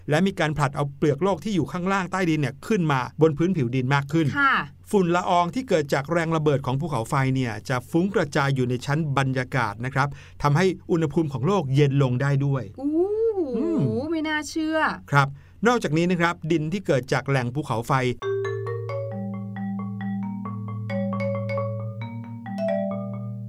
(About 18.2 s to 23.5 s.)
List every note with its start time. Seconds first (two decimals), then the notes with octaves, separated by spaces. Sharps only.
18.22 A2 G4
18.45 A2 A4
18.67 A2 A#4
18.89 A2 C#5
19.12 G3
19.33 A2
19.56 G3
19.79 A2
20.01 G3
20.23 A#3
20.46 A2
20.68 A2
20.90 G3 C#5
21.12 A2
21.20 C#5
21.35 A2
21.49 C#5
21.57 A2
21.80 A#2
22.02 A#3
22.24 A#3
22.46 G3
22.58 E5
22.68 G3 D5
22.91 A#2
23.13 A#2